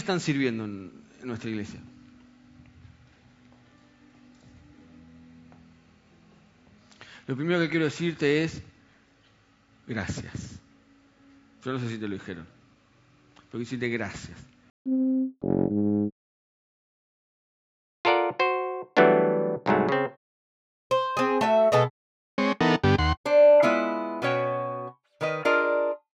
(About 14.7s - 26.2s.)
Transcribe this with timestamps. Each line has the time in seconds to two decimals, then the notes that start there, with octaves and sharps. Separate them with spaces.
14.86 C4
15.42 F#1
15.70 G#2
18.05 F4 A4 A#4 D5 F#5
18.39 F#4 C5
18.97 E3 F#3 G3 A3 B3 D4
19.66 C2 G#2 F#3 A3
19.89 C#3 C4
20.91 C5
21.17 C4 G#4
21.41 A3 F#4 E5
21.72 B2 G#3 B3 A4
22.38 G#3 C4 C#5
22.61 E3 B3 D#4 A4 A#4 F#5
22.84 G2 D3 B3 G4
22.98 D#2 F#5 C6
23.25 D4 C5
23.62 G#3 B3 E4 F4
24.22 B2 B3 C#4 F#4 C#5 G5
25.21 D#3 A#4 B4 D#5
25.45 D4 F4 G#4 A#4 D#5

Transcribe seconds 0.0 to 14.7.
están sirviendo en, nuestra iglesia? Lo primero que quiero decirte es gracias. Yo no sé si te lo dijeron, pero decirte gracias